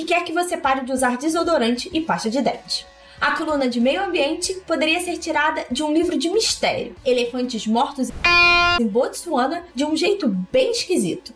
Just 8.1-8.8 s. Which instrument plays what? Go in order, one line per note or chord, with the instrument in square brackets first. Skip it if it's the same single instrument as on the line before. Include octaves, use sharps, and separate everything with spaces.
[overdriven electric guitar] F4